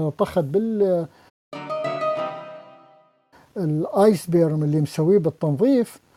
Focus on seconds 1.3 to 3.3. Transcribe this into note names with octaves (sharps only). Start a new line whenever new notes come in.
D3 F#3 A#3 D5
D#5
D3 F#3 A#3 E5
D#5
C3 E3 G3 C4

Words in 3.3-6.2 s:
ال ice berm اللي مسويه بالتنظيف